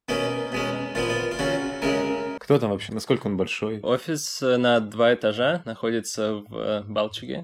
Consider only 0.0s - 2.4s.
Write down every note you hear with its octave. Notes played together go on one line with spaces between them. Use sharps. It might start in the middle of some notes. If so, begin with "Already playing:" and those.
B2 A#3 C#4 D#4
B2 G#3 C#4
A#2 F3 B3 F4
F4
F4
C#3 F#3 C#4 F#4
F#2 C#3 G#3 A#4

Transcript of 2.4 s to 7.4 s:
Кто там вообще? Насколько он большой? Офис э, на два этажа находится в э, Балчуге.